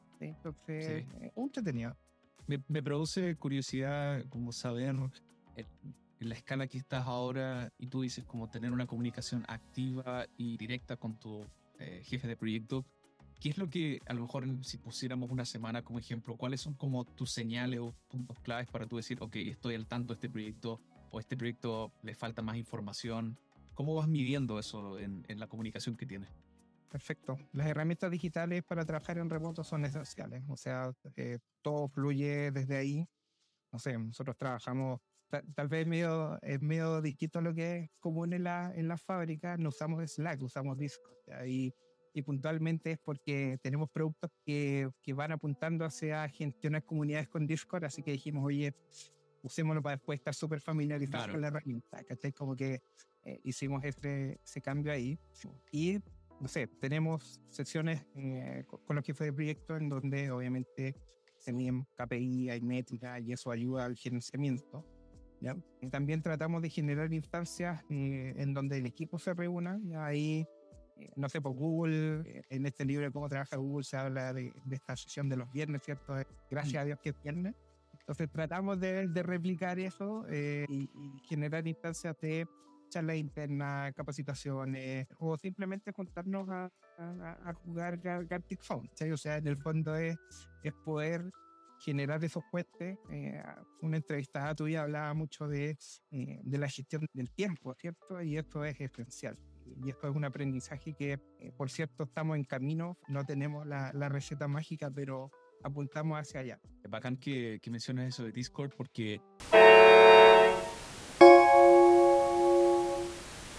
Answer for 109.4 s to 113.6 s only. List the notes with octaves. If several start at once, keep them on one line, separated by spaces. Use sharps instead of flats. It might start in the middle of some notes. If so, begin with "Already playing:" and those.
A#2 F#3 A3 E5 A#5
F4 C#5 G#5 C#6